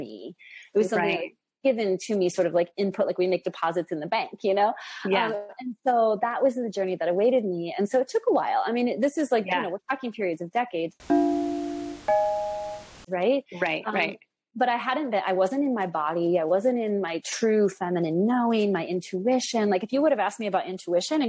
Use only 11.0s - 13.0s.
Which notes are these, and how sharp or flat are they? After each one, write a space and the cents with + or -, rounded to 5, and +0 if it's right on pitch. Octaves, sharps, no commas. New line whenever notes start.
D4 +0 F4 +0 F5 -25
D#5 +0 G#5 -5